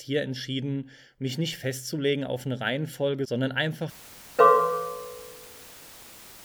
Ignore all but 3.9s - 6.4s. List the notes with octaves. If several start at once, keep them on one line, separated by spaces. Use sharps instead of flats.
A4 B4 C#5 F5 C6 D6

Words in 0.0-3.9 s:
hier entschieden, mich nicht festzulegen auf eine Reihenfolge, sondern einfach